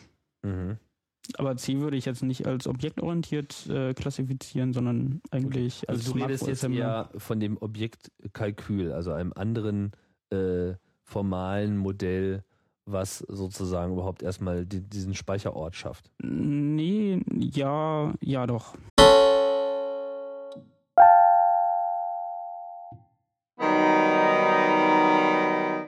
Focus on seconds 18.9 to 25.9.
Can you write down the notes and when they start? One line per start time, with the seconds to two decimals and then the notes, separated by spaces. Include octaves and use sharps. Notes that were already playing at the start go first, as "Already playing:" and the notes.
18.98 C#4 F#4 A4 B5 C6
20.98 F5 G5 A5
23.60 D#3 F#3 G3 B3 D#4